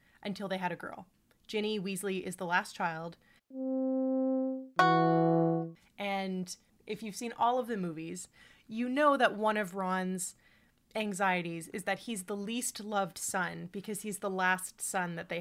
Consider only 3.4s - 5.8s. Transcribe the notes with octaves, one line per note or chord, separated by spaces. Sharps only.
C4
E3 F#4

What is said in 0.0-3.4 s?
until they had a girl. Ginny Weasley is the last child,